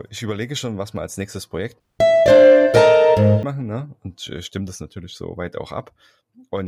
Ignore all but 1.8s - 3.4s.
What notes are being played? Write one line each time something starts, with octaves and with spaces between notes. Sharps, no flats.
E5
D4 C5 D5
A4 A#4 D#5 G5 A5 A#5
G#2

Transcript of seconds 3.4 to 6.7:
machen, ne? Und äh, stimme das natürlich so weit auch ab. Und